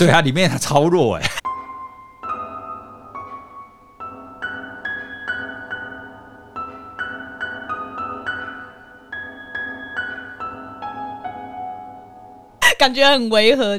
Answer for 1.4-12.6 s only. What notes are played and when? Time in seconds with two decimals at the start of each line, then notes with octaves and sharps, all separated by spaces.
1.45 C6
2.23 E6
2.29 D#6
3.15 C#6
4.00 E6
4.42 F#6
4.85 G#6
5.28 F#6
5.71 F#6
6.56 E6
6.99 F#6
7.41 F#6
7.69 D#6
7.98 E6
8.27 F#6
9.12 G#6
9.55 G#6
9.97 F#6
10.40 E6
10.82 G#5
11.24 F#5